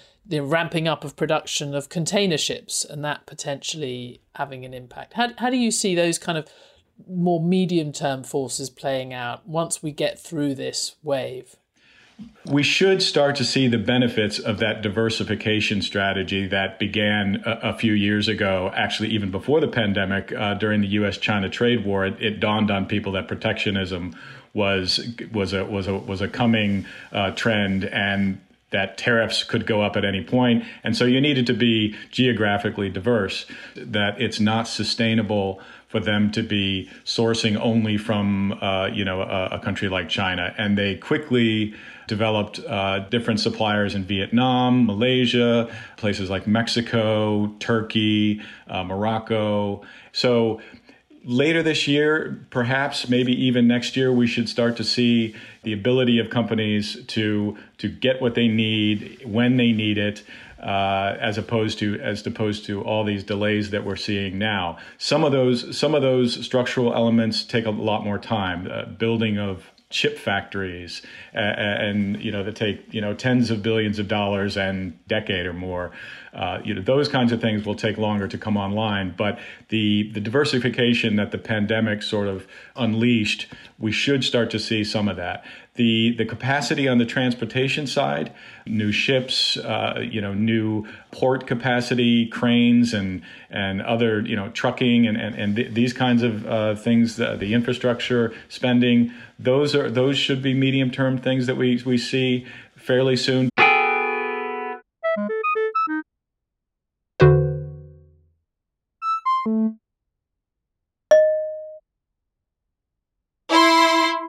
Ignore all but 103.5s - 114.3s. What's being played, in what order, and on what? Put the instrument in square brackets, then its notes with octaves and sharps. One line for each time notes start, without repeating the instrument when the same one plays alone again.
[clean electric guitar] B3 F#4 G#4 A4 G5
[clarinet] E5
G#3
A4
D#6
A4
E6
D#4
[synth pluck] E2 D3 F#4 B4 C5
[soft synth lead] E6
C6
A3
[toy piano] D#5
[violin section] E4 C6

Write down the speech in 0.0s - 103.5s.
the ramping up of production of container ships and that potentially having an impact. How, how do you see those kind of more medium term forces playing out once we get through this wave? We should start to see the benefits of that diversification strategy that began a, a few years ago, actually, even before the pandemic, uh, during the US China trade war. It, it, dawned on people that protectionism was, was, a, was, a, was a coming uh, trend and that tariffs could go up at any point. And so you needed to be geographically diverse, that it's not sustainable for them to be sourcing only from, uh, you know, a, a, country like China. And they quickly developed uh, different suppliers in Vietnam, Malaysia, places like Mexico, Turkey, uh, Morocco. So later this year, perhaps maybe even next year, we should start to see the ability of companies to to get what they need when they need it, uh, as opposed to as opposed to all these delays that we're seeing now. Some of those some of those structural elements take a lot more time. Uh, building of chip factories and, you know that take you know tens of billions of dollars and decade or more. Uh, you know those kinds of things will take longer to come online but the the diversification that the pandemic sort of unleashed we should start to see some of that the the capacity on the transportation side, new ships, uh, you know, new port capacity, cranes, and and other you know trucking and and, and th- these kinds of uh, things, the, the infrastructure spending, those are those should be medium term things that we we see fairly soon.